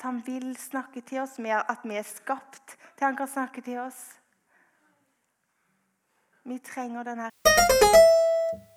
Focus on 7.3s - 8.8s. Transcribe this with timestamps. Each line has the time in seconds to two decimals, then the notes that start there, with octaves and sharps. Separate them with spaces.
7.46 D#5
7.58 F5
7.70 C5
7.82 G#4
7.94 E5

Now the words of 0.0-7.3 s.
han vil snakke til oss, at vi er skapt til han kan snakke til oss. Vi trenger denne